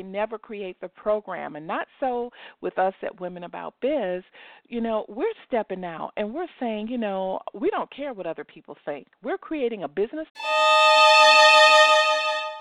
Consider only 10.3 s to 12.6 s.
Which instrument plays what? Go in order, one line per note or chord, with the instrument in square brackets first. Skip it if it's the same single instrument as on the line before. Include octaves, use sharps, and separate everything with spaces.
[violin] D#5 A5